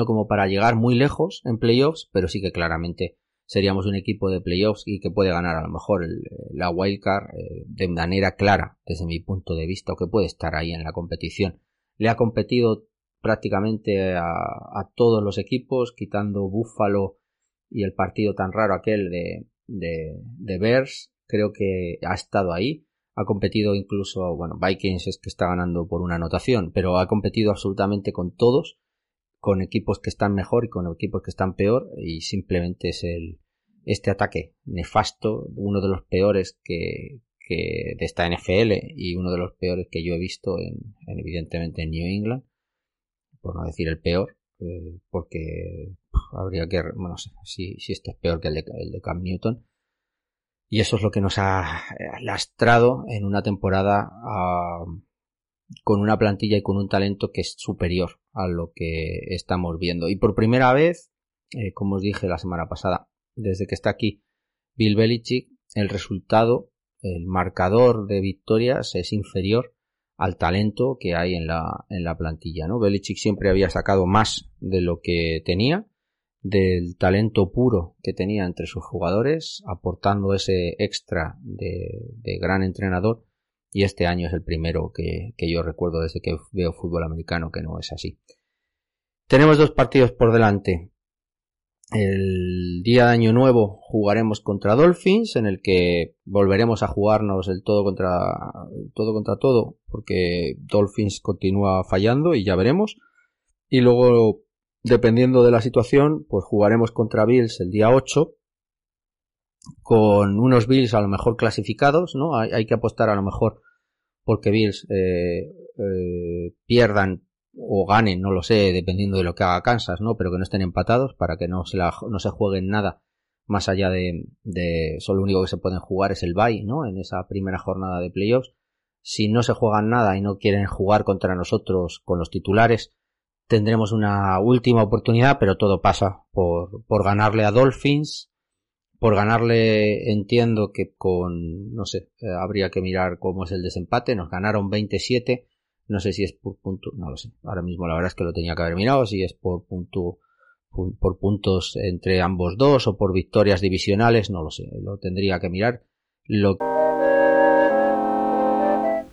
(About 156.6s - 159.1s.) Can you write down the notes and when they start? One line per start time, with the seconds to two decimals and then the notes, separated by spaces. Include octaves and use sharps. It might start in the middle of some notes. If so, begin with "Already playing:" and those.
Already playing: D#3 G3 C4 D#4
156.75 D#5
156.99 C#5
157.67 C#3 F3 A3 C4 D#4
158.32 B4
158.37 C5
158.59 D5
158.83 E5